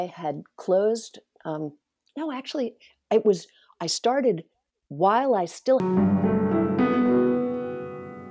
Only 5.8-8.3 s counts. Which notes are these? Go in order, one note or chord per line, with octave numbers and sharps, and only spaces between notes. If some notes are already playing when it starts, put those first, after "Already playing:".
Already playing: F#3
G2
A3
E4
B3
F#4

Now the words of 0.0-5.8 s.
had closed. Um, no, actually, it was, I started while I still